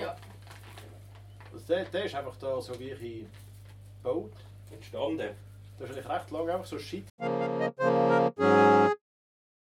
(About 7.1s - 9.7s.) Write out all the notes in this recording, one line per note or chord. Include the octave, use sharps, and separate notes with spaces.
C#3 F3 A#3 F5
F5
D#5
C#3 F3 A#3 C5
A#4
G#2 F#3 C#4 G#4